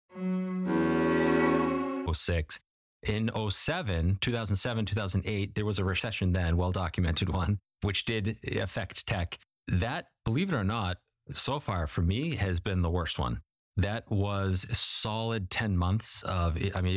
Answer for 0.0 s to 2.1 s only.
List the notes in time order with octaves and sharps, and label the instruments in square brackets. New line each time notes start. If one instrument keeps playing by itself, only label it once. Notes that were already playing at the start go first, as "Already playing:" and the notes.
[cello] F#3
[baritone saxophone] E2 [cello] C#4 F#4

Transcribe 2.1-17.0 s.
06. In 07, 2007, 2008, there was a recession then, well documented one, which did affect tech. That, believe it or not, so far for me has been the worst one. That was solid 10 months of, I mean,